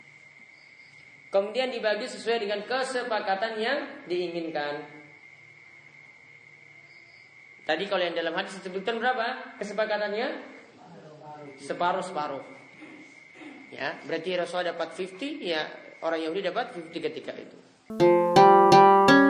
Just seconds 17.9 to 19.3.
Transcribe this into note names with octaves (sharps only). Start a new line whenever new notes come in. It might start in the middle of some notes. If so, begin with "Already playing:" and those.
Already playing: A3
F3
G3
G3
C#4